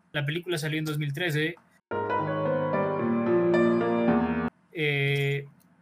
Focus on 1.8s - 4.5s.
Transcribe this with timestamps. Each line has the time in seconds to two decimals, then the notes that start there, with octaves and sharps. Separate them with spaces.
1.91 G#2 A#4
2.10 B4
2.19 D#3
2.27 C#5
2.45 B3 C5
2.73 G3 D5
2.99 A#2
3.26 F3
3.53 A#2 D5
3.81 A#3
4.08 E2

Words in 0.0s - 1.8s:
la película salió en 2013,